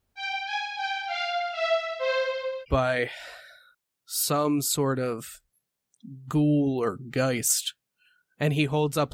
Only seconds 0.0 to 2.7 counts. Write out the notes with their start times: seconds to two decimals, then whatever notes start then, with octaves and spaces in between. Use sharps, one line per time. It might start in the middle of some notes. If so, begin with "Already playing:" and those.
0.15 G5
0.45 G#5
0.76 G5
1.06 F5
1.51 E5
1.98 C5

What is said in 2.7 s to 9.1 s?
by some sort of ghoul or geist. And he holds up